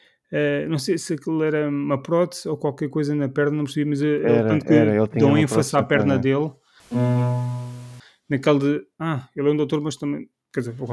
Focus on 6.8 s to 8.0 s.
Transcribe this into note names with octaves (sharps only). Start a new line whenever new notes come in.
B2